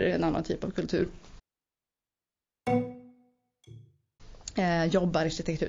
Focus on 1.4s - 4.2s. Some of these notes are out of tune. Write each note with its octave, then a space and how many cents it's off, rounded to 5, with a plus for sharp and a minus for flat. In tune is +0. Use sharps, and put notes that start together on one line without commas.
B3 +0